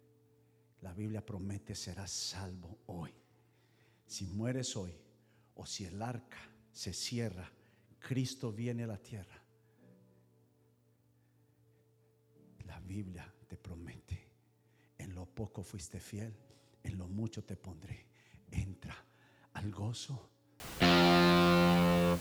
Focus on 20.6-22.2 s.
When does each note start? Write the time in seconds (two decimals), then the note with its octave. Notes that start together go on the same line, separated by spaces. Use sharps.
20.82 F2 F3